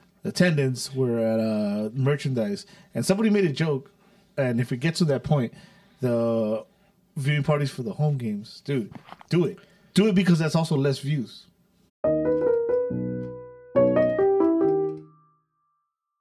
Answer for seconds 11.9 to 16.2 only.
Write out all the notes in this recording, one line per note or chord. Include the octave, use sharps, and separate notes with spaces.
D#2 D#3 D#5
B4
B4
A#4
B4
B1 B2
B1 B2 C#5
D#5
G4
E4
D#3 G4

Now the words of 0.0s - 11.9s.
attendance, we're at uh, merchandise, and somebody made a joke, and if it gets to that point, the viewing parties for the home games, dude, do it, do it because that's also less views.